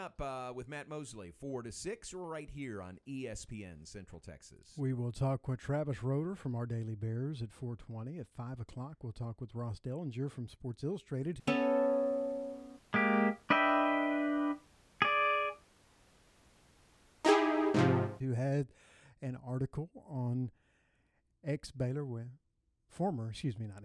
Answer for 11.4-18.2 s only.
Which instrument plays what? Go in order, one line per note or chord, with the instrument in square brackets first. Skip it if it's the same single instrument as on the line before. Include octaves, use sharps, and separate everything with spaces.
[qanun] B3 C#4 A4 C#5
[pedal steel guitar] G#3 A#3 G4
D4 B4 D#5 E5 G5
G#4 D5
[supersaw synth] D#4 E4 G4 G#4
G#2 C3 F3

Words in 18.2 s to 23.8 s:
who had an article on ex-Baylor former, excuse me, not